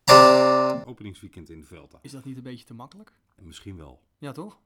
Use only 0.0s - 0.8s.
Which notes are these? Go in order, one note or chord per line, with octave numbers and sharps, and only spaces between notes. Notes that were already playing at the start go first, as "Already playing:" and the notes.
C3 D4 A5 A#5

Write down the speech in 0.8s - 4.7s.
openingsweekend in de Vuelta. Is dat niet een beetje te makkelijk? En misschien wel, Ja, toch?